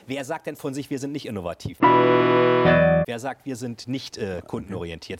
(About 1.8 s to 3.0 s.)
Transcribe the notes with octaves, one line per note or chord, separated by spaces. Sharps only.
B2 E3 D4 F4 B5
E2 F#3 D5 D#5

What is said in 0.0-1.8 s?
Wer sagt denn von sich, wir sind nicht innovativ?